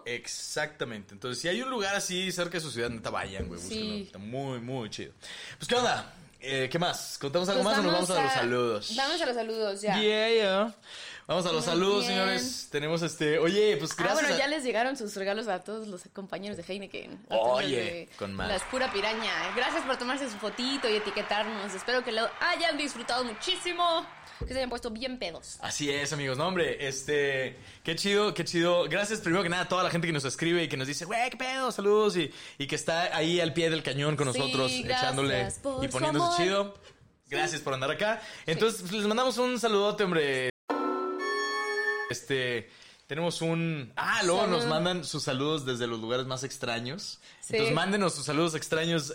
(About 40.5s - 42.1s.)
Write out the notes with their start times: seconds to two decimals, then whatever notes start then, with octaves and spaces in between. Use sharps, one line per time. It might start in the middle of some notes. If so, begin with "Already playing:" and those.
40.70 C4 D4 F#4 E6
41.20 G#4 C#6 A6